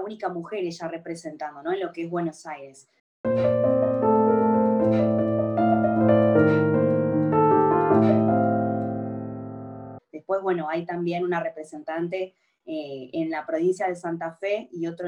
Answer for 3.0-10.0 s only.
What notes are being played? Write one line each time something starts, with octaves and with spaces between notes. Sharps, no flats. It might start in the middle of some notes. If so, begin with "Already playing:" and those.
A#2 C5
C5
D5
C4 D#5
D#5
A3 A4
A#4
A3
C5
A2 C5
D5
A2 D5
D#5
A2 F5
F5
D#5
A2 C5
D5
D#3 A#4
A#3 C5
D#3
A4
D#3 G4
F4
A2 G4
D#5
C4 F5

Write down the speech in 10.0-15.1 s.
Después, bueno, hay también una representante eh, en la provincia de Santa Fe y otro